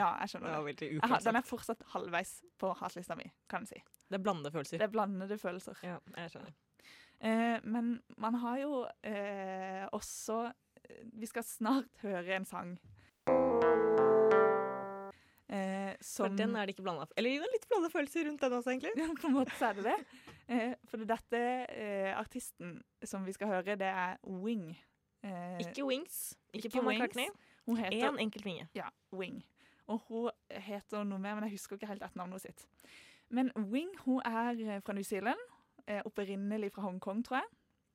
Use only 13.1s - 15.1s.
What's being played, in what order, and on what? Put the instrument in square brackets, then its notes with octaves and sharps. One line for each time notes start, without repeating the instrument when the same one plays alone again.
[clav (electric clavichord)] E2 [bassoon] C4
[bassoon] A#3
[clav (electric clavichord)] E3
[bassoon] A3
[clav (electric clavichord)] C3
G3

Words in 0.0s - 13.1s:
Ja, jeg skjønner det. det. har, den er fortsatt halvveis på hatlista mi, kan jeg si. Det er blandede følelser. Det er blandede følelser. Ja, jeg skjønner. Eh, men man har jo eh, også eh, Vi skal snart høre en sang